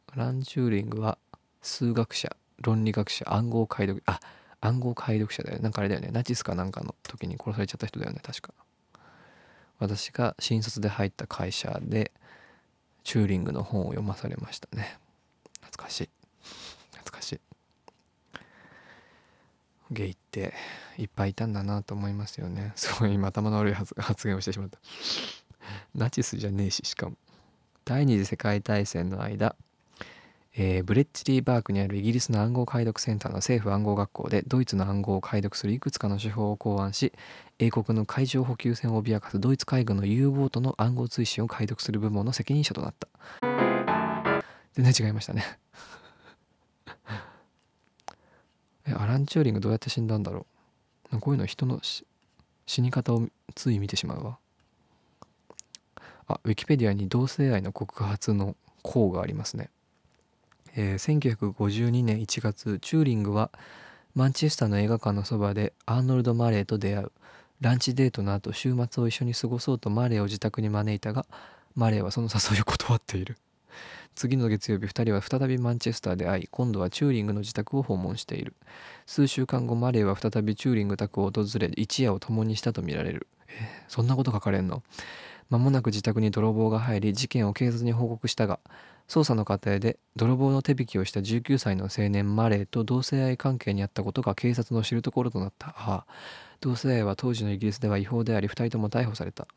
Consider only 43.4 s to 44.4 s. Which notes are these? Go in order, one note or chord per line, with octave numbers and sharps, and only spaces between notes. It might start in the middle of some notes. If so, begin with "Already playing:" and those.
C#3 B3
C3 G#3 B3 C4 E4 F4
A1 F#2 D#3 A3 G#5 A5
C#2 F#2 E4 G#4 D5 F6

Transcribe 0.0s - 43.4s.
アラン・チューリングは、数学者、論理学者、暗号解読、あ、暗号解読者だよね。なんかあれだよね。ナチスかなんかの時に殺されちゃった人だよね、確か。私が新卒で入った会社でチューリングの本を読まされましたね懐かしい懐かしいゲイっていっぱいいたんだなと思いますよね。すごい今頭の悪い発言をしてしまった。ナチスじゃねえししかも。第二次世界大戦の間えー、ブレッジリーバークにあるイギリスの暗号解読センターの政府暗号学校でドイツの暗号を解読するいくつかの手法を考案し 英国の海上補給船を脅かすドイツ海軍の U ボートの暗号通信を解読する部門の責任者となった。